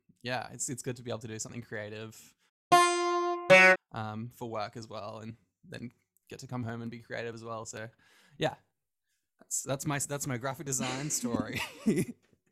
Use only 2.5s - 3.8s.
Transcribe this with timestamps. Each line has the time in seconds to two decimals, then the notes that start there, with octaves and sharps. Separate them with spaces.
2.72 F4
3.50 F#3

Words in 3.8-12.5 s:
um, for work as well, and then get to come home and be creative as well. So yeah, that's that's my that's my graphic design story.